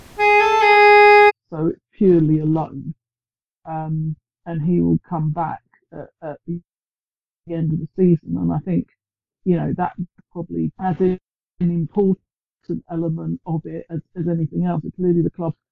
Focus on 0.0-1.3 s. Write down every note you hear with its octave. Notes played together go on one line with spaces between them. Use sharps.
G#4
A4
G#4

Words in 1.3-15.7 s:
So it's purely a loan. Um, and he will come back at, at the end of the season. And I think, you know, that probably as an important element of it as, as anything else. Clearly, the club